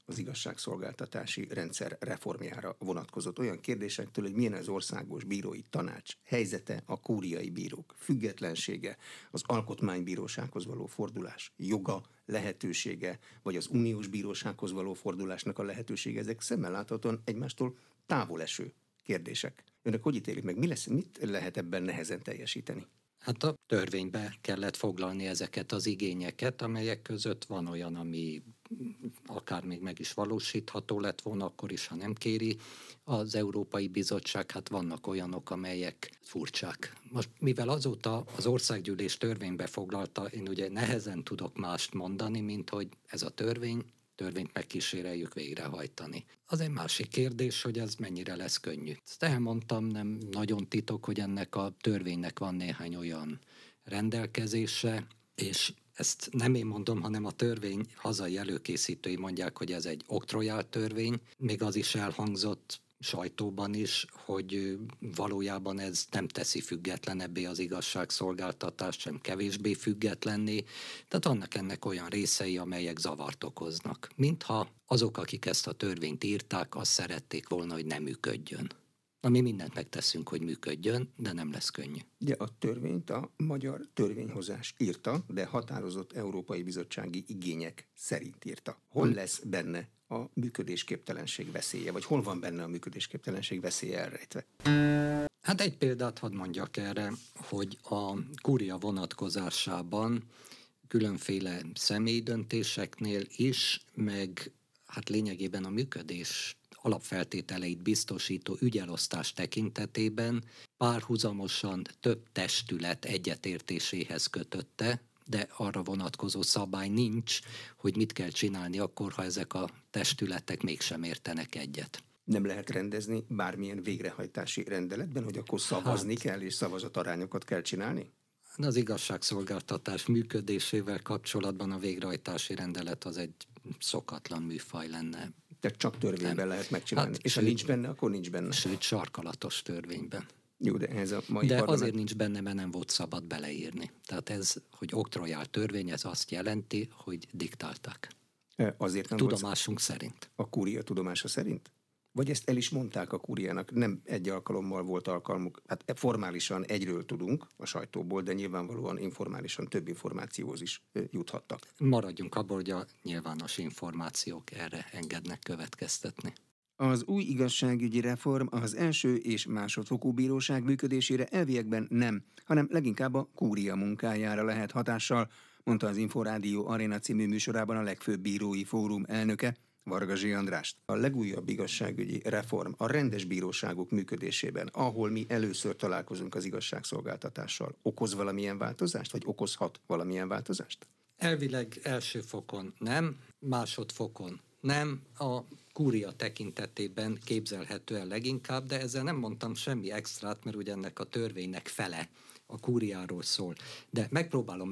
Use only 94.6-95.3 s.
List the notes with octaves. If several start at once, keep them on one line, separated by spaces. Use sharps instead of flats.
D3